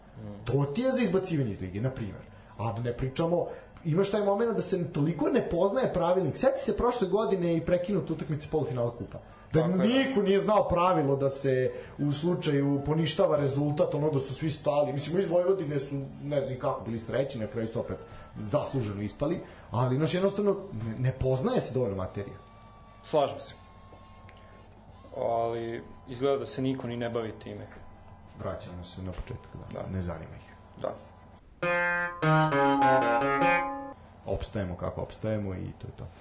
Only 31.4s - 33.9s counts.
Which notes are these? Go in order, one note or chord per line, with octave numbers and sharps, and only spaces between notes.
F3
D#3
C#3
C3
A#2
C#3
F3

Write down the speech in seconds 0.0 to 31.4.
Mm. To ti je za izbacivanje iz lige, na primjer. A da ne pričamo, imaš taj moment da se toliko ne poznaje pravilnik. Sjeti se prošle godine i prekinut utakmice polufinala kupa. Da Tako niko nije znao pravilo da se u slučaju poništava rezultat, ono da su svi stali. Mislim, iz Vojvodine su, ne znam kako, bili sreći, na kraju su opet zasluženo ispali, ali naš jednostavno ne poznaje se dovoljno materija. Slažem se. Ali izgleda da se niko ni ne bavi time. Vraćamo se na početak, da. da. Ne zanima ih. Da